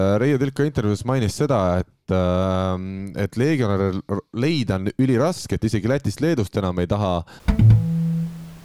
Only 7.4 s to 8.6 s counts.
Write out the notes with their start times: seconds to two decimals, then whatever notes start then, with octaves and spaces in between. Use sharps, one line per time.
7.48 A3
7.59 A2
7.70 E3